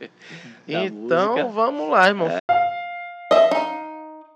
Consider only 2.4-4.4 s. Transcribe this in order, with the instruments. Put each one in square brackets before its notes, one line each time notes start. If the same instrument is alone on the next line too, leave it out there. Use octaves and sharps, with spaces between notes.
[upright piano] F5
[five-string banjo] D#5 E5
D#4